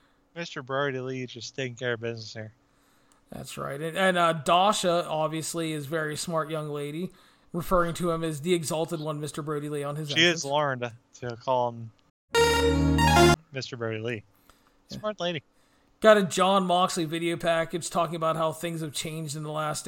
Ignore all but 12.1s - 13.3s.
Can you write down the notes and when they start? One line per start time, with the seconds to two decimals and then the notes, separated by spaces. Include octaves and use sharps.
12.35 D#2 D#3 C#4 A#4 A#5
12.98 A#5
13.07 G#5
13.16 F4 F5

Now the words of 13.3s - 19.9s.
Mr. Brodie Lee. Smart lady. Got a Jon Moxley video package talking about how things have changed in the last